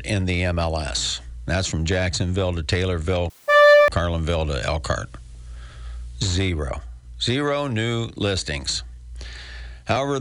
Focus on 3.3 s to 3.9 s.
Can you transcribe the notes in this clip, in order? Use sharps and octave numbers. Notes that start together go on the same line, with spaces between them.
D5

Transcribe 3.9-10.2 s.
Carlinville to Elkhart. Zero. Zero new listings. However,